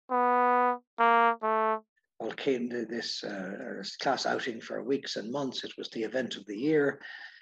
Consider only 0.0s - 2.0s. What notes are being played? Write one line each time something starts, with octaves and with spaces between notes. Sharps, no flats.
B3
A#3
A3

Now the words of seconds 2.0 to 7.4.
volcano, this uh, class outing for weeks and months. It was the event of the year.